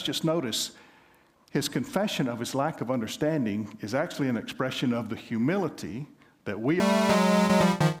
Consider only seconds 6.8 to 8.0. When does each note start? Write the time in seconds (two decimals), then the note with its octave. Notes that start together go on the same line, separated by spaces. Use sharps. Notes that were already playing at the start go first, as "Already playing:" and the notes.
Already playing: G3 A3
7.09 F#3 G#3
7.50 F#3 G#3
7.61 F3 G3
7.80 D#3 F3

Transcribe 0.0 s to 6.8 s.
just notice his confession of his lack of understanding is actually an expression of the humility that we